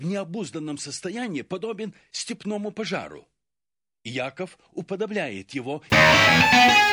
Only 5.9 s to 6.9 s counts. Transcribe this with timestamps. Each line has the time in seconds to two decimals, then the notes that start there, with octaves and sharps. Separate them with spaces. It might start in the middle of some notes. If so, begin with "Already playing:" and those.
5.92 D#2
6.12 C#4 E5
6.28 E2 G#5
6.41 A5
6.53 B3
6.69 G#4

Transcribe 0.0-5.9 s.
необузданном состоянии подобен степному пожару. Яков уподобляет его